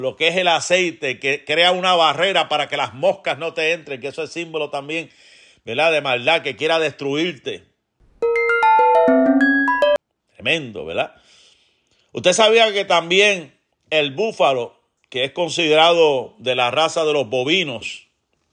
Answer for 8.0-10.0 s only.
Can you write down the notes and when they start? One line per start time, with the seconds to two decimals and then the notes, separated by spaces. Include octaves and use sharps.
8.22 A#4
8.36 C7
8.49 F6
8.63 A5
8.79 B4
8.95 E5
9.08 C4
9.26 C#4
9.41 G#6
9.68 B5
9.82 D5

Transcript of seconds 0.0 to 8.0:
Lo que es el aceite, que crea una barrera para que las moscas no te entren, que eso es símbolo también, ¿verdad? De maldad, que quiera destruirte.